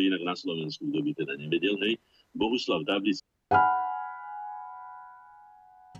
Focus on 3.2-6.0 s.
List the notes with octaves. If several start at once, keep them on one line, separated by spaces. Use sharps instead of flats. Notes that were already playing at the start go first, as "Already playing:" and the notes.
F#5 G#5 B5 F6